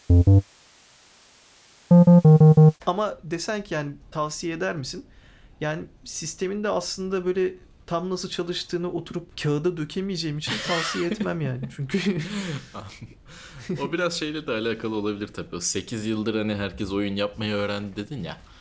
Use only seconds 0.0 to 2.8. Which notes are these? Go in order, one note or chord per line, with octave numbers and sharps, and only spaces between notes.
F2
G2
F3
F3
D#3
D#3
D#3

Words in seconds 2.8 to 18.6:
Ama desen ki yani tavsiye eder misin? Yani sistemin de aslında böyle tam nasıl çalıştığını oturup kağıda dökemeyeceğim için tavsiye etmem yani. Çünkü o biraz şeyle de alakalı olabilir tabii. O 8 yıldır hani herkes oyun yapmayı öğrendi dedin ya.